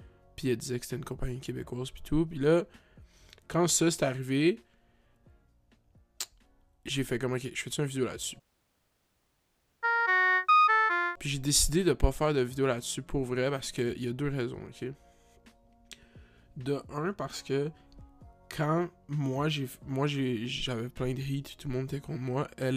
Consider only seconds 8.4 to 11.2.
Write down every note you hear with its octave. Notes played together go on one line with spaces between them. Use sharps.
A#4
F#4
D#6
A4
F4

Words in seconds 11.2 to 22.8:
Puis j'ai décidé de pas faire de vidéo là-dessus pour vrai parce qu'il y a deux raisons, ok? De un, parce que quand moi j'ai moi j'avais plein de hate, tout le monde était contre moi, elle